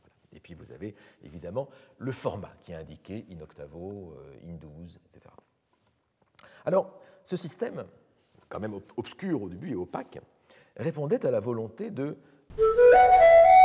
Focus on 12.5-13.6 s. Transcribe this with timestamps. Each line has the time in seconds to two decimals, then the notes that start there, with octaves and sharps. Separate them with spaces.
12.59 A4
12.76 B4
12.93 F#5
13.11 F#5
13.19 E5
13.44 F#5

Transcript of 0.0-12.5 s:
Et puis vous avez évidemment le format qui est indiqué in octavo, euh, in 12, etc. Alors, ce système, quand même obscur au début et opaque, répondait à la volonté de